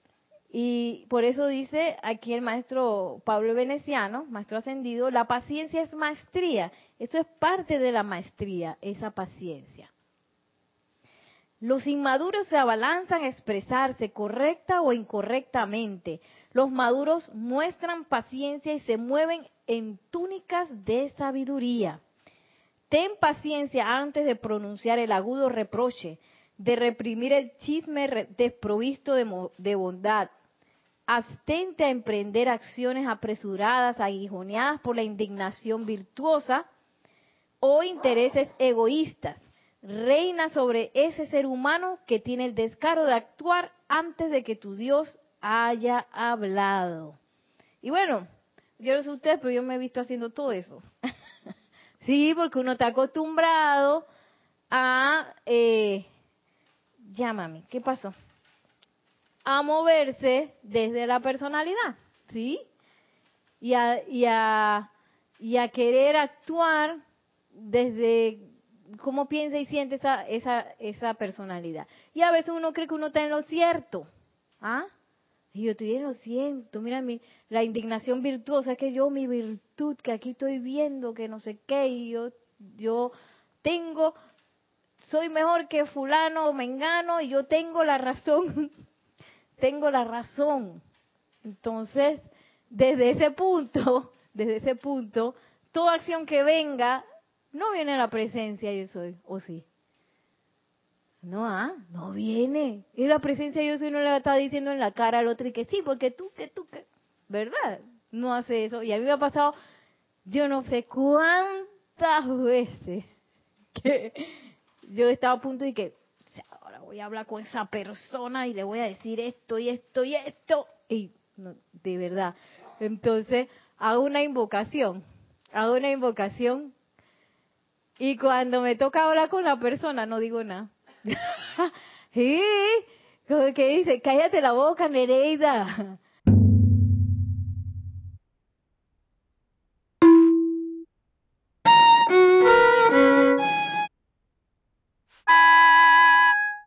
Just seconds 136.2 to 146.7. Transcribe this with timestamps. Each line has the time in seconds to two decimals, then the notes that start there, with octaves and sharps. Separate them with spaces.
136.27 F1 G2 A3 B3
140.02 E4
141.66 A#5
142.10 F#4
142.42 A#4 B4
142.90 C#4 B4
143.40 G#5
145.28 G#5 B5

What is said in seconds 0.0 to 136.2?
Y por eso dice aquí el maestro Pablo Veneciano, maestro ascendido, la paciencia es maestría. Eso es parte de la maestría, esa paciencia. Los inmaduros se abalanzan a expresarse correcta o incorrectamente. Los maduros muestran paciencia y se mueven en túnicas de sabiduría. Ten paciencia antes de pronunciar el agudo reproche, de reprimir el chisme desprovisto de, de bondad, abstente a emprender acciones apresuradas, aguijoneadas por la indignación virtuosa o intereses egoístas. Reina sobre ese ser humano que tiene el descaro de actuar antes de que tu Dios haya hablado. Y bueno, yo no sé ustedes, pero yo me he visto haciendo todo eso. sí, porque uno está acostumbrado a... Eh, llámame, ¿qué pasó? A moverse desde la personalidad, ¿sí? Y a, y a, y a querer actuar desde cómo piensa y siente esa, esa, esa personalidad. Y a veces uno cree que uno está en lo cierto. ¿Ah? Y yo estoy en lo cierto. Mira, mi, la indignación virtuosa es que yo, mi virtud, que aquí estoy viendo, que no sé qué, y yo, yo tengo, soy mejor que fulano o mengano, y yo tengo la razón. tengo la razón. Entonces, desde ese punto, desde ese punto, toda acción que venga no viene a la presencia yo soy, ¿o sí? No, ah, no viene. Y la presencia yo soy no le está diciendo en la cara al otro y que sí, porque tú, que tú, que... ¿Verdad? No hace eso. Y a mí me ha pasado, yo no sé cuántas veces que yo estaba a punto de que, ahora voy a hablar con esa persona y le voy a decir esto y esto y esto. Y no, de verdad. Entonces, hago una invocación. Hago una invocación y cuando me toca hablar con la persona, no digo nada. ¿Sí? Como que dice, cállate la boca, Nereida.